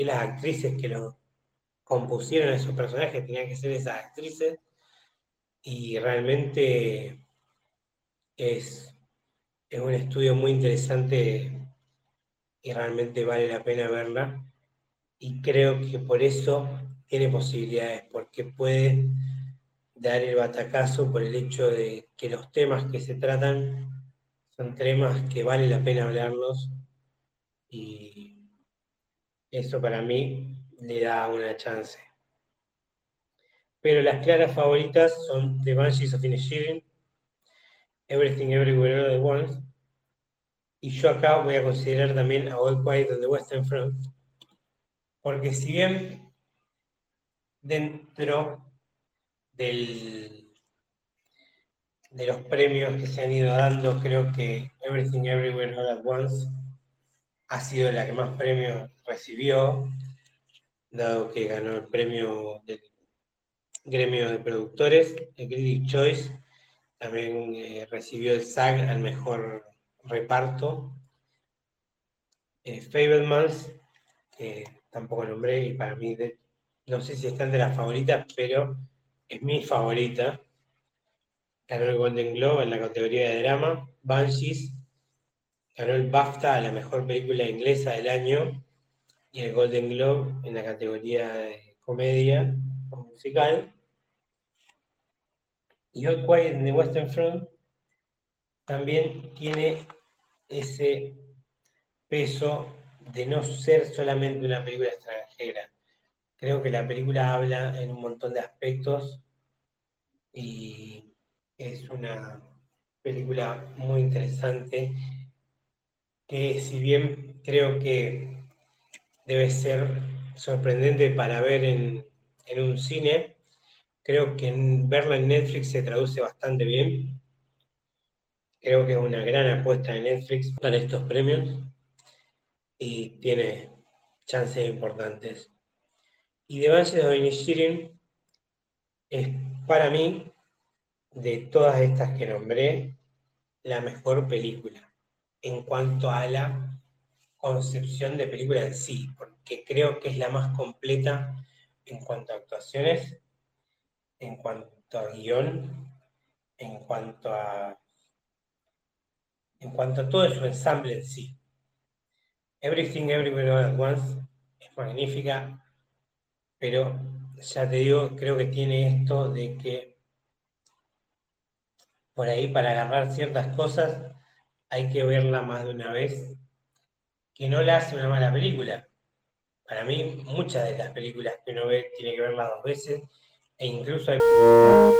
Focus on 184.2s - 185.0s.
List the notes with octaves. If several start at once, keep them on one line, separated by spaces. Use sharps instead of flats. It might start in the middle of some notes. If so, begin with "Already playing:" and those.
Already playing: A#4
A#2
G#3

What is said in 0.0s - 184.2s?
las actrices que lo compusieron a esos personajes tenían que ser esas actrices. Y realmente es, es un estudio muy interesante y realmente vale la pena verla. Y creo que por eso tiene posibilidades, porque puede dar el batacazo por el hecho de que los temas que se tratan son temas que vale la pena hablarlos y eso para mí le da una chance. Pero las claras favoritas son The Banshees of Inisherin, Everything Everywhere All at Once, y yo acá voy a considerar también a All Quiet on Western Front, porque si bien dentro de los premios que se han ido dando, creo que Everything Everywhere All at Once ha sido la que más premios recibió, dado que ganó el premio del gremio de productores, el Critics Choice, también eh, recibió el SAG al mejor reparto. Eh, Fablemans, que tampoco nombré y para mí, no sé si están de las favoritas, pero es mi favorita ganó el Golden Globe en la categoría de drama. Banshees ganó el BAFTA a la mejor película inglesa del año y el Golden Globe en la categoría de comedia o musical. Y All Quiet in the Western Front también tiene ese peso de no ser solamente una película extranjera. Creo que la película habla en un montón de aspectos y es una película muy interesante que si bien creo que debe ser sorprendente para ver en, un cine, creo que verla en Netflix se traduce bastante bien. Creo que es una gran apuesta de Netflix para estos premios y tiene chances importantes. Y The Banshees of Inisherin es para mí de todas estas que nombré, la mejor película en cuanto a la concepción de película en sí, porque creo que es la más completa en cuanto a actuaciones, en cuanto a guion, en cuanto a en cuanto a todo su ensamble en sí. Everything Everywhere All at Once es magnífica, pero ya te digo, creo que tiene esto de que por ahí para agarrar ciertas cosas hay que verla más de una vez, que no la hace una mala película. Para mí, muchas de las películas que uno ve tiene que verlas dos veces, e incluso hay